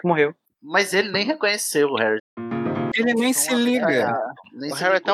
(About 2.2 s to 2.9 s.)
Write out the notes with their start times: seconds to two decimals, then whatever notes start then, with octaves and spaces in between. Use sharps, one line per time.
2.37 A#2
2.51 A#2 C#3
2.65 C3 D#3
2.75 A#2 C#3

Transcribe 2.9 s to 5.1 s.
Ele nem se liga. Nem O se Harry é ligou.